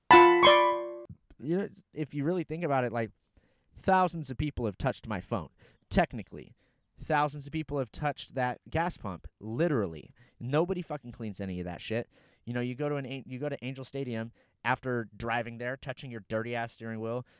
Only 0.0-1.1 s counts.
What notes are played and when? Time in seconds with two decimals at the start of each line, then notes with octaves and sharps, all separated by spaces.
0.11 F4 F#5 A5 B5
0.43 D5 C6 C#6